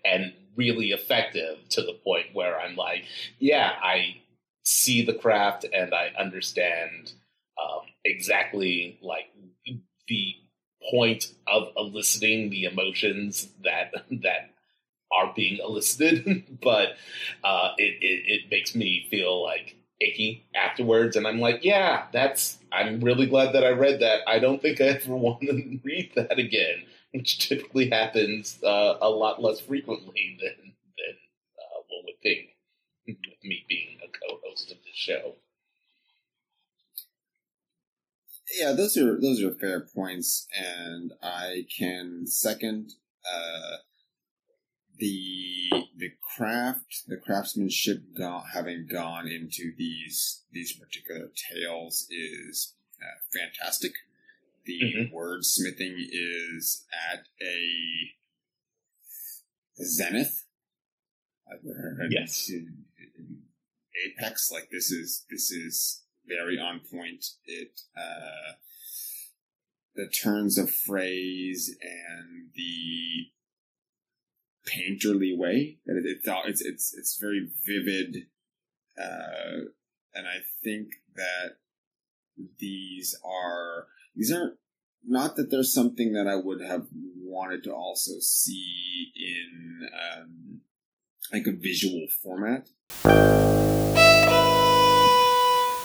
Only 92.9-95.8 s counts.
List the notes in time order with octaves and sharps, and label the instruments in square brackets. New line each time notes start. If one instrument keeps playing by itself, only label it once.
[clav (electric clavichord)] G#1 G5
[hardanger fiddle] E5
B4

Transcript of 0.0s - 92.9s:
and really effective to the point where I'm like, yeah, I see the craft and I understand um, exactly like the point of eliciting the emotions that that are being elicited, but uh, it, it, it makes me feel like icky afterwards, and I'm like, yeah, that's. I'm really glad that I read that. I don't think I ever want to read that again, which typically happens uh, a lot less frequently than than uh, one would think. With me being a co-host of the show. Yeah, those are those are fair points, and I can second uh, the the craft, the craftsmanship go- having gone into these these particular tales is uh, fantastic. The mm-hmm. wordsmithing is at a zenith. Yes, apex. Like this is this is very on point. It uh, the turns of phrase and the painterly way that it, it's it's it's very vivid, uh, and I think that these are these aren't not that there's something that I would have wanted to also see in um, like a visual format